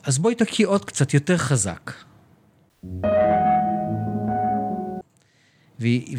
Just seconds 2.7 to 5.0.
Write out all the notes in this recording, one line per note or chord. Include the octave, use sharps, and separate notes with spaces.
F#2
G#3 D#5
F#5
E3
F#5
G#3
E3
A2
G#3
G#3 F#5
C#4
F#3